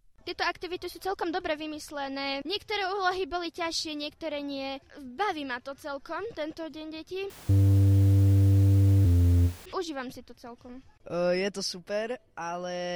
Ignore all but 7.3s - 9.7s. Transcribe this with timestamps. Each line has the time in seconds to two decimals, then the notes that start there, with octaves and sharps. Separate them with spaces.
7.49 G2
9.05 F2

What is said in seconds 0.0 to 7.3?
Tieto aktivity sú celkom dobre vymyslené. Niektoré úlohy boli ťažšie, niektoré nie. Baví ma to celkom, tento deň detí.